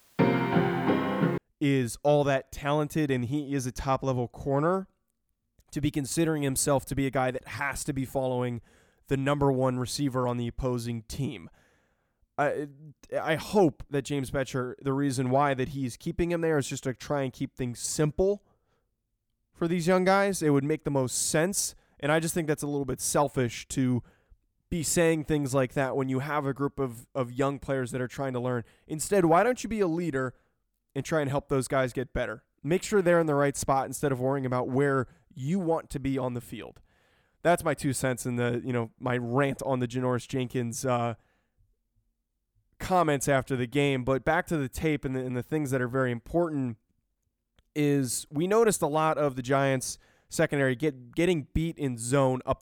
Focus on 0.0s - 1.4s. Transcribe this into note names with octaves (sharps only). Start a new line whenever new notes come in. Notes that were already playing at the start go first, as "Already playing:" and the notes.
C2 C3 F3 A#3 C#4
C#2 C3 F3
G2 E3 G#3 C4
C#3 F3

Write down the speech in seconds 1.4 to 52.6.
is all that talented and he is a top level corner to be considering himself to be a guy that has to be following the number one receiver on the opposing team. I I hope that James Bettcher, the reason why that he's keeping him there is just to try and keep things simple for these young guys. It would make the most sense, and I just think that's a little bit selfish to be saying things like that when you have a group of of young players that are trying to learn. Instead, why don't you be a leader and try and help those guys get better. Make sure they're in the right spot instead of worrying about where you want to be on the field. That's my two cents in the, you know, my rant on the Janoris Jenkins uh, comments after the game. But back to the tape and the, and the things that are very important is we noticed a lot of the Giants secondary get getting beat in zone up